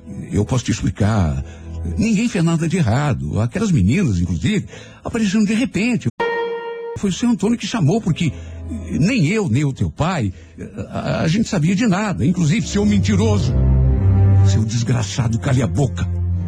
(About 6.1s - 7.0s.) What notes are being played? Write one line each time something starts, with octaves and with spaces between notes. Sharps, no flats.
A#4